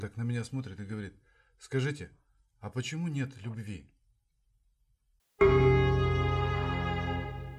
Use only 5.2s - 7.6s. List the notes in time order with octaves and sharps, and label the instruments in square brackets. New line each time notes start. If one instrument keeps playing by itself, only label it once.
[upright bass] A#1 C3 [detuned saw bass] F2 [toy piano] G4 [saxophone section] G#4